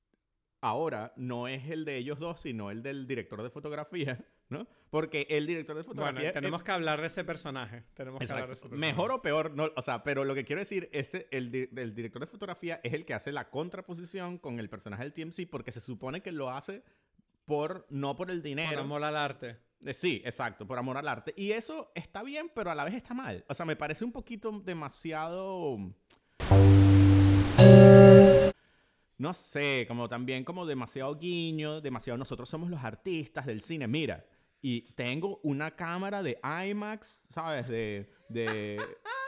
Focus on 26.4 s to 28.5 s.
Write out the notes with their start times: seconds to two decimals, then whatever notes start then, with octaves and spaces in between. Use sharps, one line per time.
26.51 G2
27.58 B2 G3 C#5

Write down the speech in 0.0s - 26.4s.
ahora no es el de ellos dos, sino el del director de fotografía, ¿no? Porque el director de fotografía... Bueno, tenemos que hablar de ese personaje. Tenemos que hablar de ese personaje. Mejor o peor, no, o sea, pero lo que quiero decir es el, el director de fotografía es el que hace la contraposición con el personaje del TMC porque se supone que lo hace por no por el Por dinero. amor al arte. Eh, Sí, exacto, por amor al arte. Y eso está bien, pero a la vez está mal. O sea, me parece un poquito demasiado